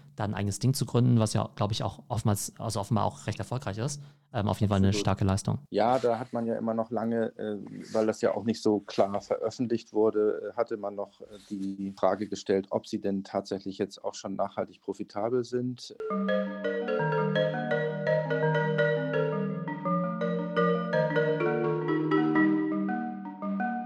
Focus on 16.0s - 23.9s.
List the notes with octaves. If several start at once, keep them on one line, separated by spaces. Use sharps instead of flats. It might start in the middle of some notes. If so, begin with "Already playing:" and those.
Already playing: A4
G3
G3 C5 D#5
D4
D4 A#4 D5
A#3
A4 C5
D#3
A4 C5
G3
D4 C5 D#5
A#3
D#3 A#4 D5
G3
D#3 C5 D#5
C4
A#4 D5
D#3
A#4 D5
G3
D#3 A#4 D5
C4
D#3 A4 C5
G3
F3
D4
F3
A3
F3 A#4 D5
D4
F3 A#4 D5
A3
D#3 C5 D#5
D4
A#4 D5
D#3
F4 A4
A#3
D#3 F4 A4
D4
D#4 G4
D#3
D#4 G4
A#3
G3 D#4 G4
D4
G3
A#3
G3
D4
G3
A#3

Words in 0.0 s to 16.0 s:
da ein eigenes Ding zu gründen, was ja, glaube ich, auch oftmals, also offenbar auch recht erfolgreich ist. Ähm, auf jeden Fall eine starke Leistung. Ja, da hat man ja immer noch lange, äh, weil das ja auch nicht so klar veröffentlicht wurde, äh, hatte man noch äh, die Frage gestellt, ob sie denn tatsächlich jetzt auch schon nachhaltig profitabel sind.